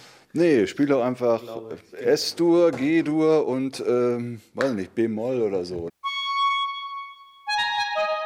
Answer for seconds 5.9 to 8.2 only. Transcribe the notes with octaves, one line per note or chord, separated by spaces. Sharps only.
C#6
G#5
A#5
G#5
D#5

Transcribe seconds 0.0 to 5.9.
Nee, spiel doch einfach S-Dur, G-Dur und, ähm, weiß nicht, B-Moll oder so.